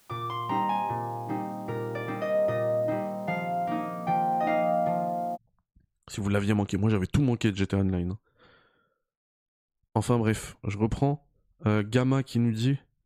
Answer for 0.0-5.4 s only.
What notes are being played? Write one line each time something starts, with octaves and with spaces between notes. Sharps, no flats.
A#2 D6
C6
G3 C4 D#4 A#5
G#5
A#2
G3 C4 D#4
A#2 A#4
D5
G3 C4 D#4
D#5
A#2 D#5
G3 C4 D#4
F3 F5
A#3 D#4
F3 G5
D#5
A#3 D#4 F5
F3